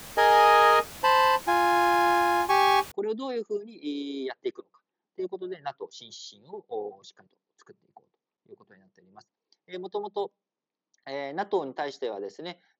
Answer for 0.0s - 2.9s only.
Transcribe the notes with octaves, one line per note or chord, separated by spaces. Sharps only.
G#4 A#4 D#5 G#5
C5 A5 B5
F4 G#5
G4 G#5 C#6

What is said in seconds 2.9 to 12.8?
これをどういうふうにやっていくのか。ということで、NATO 新指針をしっかりと作っていこうと いうことになっております。えー、もともと、えー、NATO に対してはですね、